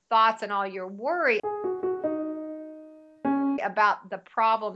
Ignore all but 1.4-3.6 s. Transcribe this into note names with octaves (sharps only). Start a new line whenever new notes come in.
G#4
F#4
F#4
D#4
C#4